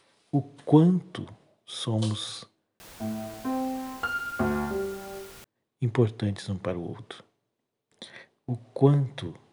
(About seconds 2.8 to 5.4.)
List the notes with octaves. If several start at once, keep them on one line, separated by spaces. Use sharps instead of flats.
A2
C4
F6
D2
G3